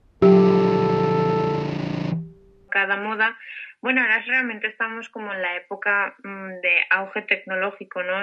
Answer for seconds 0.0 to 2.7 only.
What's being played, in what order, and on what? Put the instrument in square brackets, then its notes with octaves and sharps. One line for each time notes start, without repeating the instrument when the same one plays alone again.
[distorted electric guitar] D3 F3 [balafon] F#3 [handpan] G4 [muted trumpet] A4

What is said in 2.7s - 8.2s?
cada moda. Bueno, ahora realmente estamos como en la época mm, de auge tecnológico, ¿no?